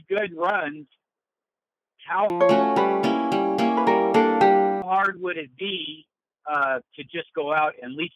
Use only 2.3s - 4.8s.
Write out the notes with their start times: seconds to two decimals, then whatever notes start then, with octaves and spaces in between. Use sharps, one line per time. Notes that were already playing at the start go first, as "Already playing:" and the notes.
Already playing: F3
2.41 C#5
2.49 A3 C#4 F#4
2.76 G3 B4
3.03 A#3 C#4 E4
3.32 G3
3.58 A#3 C#4 E4
3.77 B4
3.87 G3 A#4
4.14 A#3 D4 A4
4.41 G3 G4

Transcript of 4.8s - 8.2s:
hard would it be uh, to just go out and lease